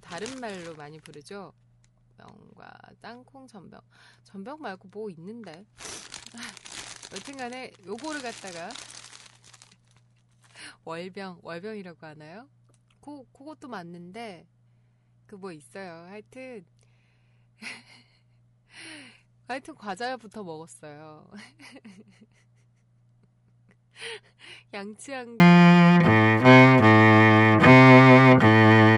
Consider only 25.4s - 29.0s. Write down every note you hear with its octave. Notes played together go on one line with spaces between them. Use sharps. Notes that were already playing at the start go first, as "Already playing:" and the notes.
Already playing: F3
A2
C3
A2
C3
A2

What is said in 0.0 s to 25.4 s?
다른 말로 많이 부르죠? 병과 땅콩 전병. 전병 말고 뭐 있는데? 여튼간에 요거를 갖다가 월병, 월병이라고 하나요? 고, 그것도 맞는데 그뭐 있어요. 하여튼 하여튼 과자부터 먹었어요. 양치한